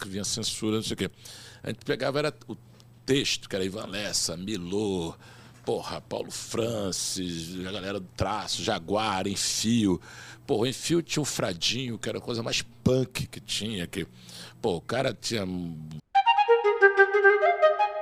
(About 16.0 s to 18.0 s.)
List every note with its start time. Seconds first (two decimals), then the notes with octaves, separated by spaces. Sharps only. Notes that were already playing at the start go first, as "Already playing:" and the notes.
16.14 G5
16.26 A#5
16.37 G#5
16.48 A#4
16.64 G#4
16.80 G4
16.97 G4
17.13 G#4
17.23 G4
17.30 G#4
17.41 D#5
17.45 F5
17.62 D#5
17.79 G#5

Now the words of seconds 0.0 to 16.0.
que vinha censura, não sei o quê. A gente pegava era o texto, que era Ivan Lessa, Milô, porra, Paulo Francis, a galera do traço, Jaguar, Enfio. O Enfio tinha o Fradinho, que era a coisa mais punk que tinha, que Pô, o cara tinha.